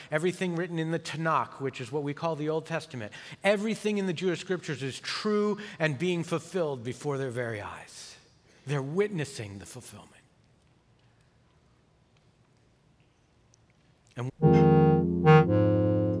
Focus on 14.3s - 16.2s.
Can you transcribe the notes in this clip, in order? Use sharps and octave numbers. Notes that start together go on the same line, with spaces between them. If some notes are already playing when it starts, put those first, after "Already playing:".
F2 D#3 F3 G#3
D#3
G#2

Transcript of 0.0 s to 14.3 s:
everything written in the Tanakh, which is what we call the Old Testament, everything in the Jewish scriptures is true and being fulfilled before their very eyes. They're witnessing the fulfillment. And